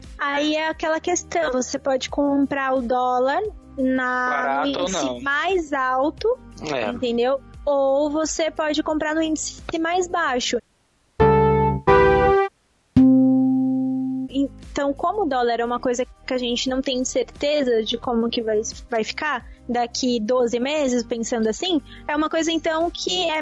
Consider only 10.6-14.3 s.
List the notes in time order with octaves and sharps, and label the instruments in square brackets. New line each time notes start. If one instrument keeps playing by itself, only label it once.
[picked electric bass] C#2 C#3 G3 [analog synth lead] A4
[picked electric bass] A1 D2 E3 [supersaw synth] G4 [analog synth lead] B4
[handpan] C4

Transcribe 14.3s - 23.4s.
Então, como o dólar é uma coisa que a gente não tem certeza de como que vai, vai ficar, daqui 12 meses, pensando assim, é uma coisa então que é